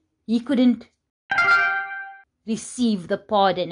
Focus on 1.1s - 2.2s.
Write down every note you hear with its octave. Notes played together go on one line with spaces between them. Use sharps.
G5
F5
G4
G5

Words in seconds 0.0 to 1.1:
he couldn't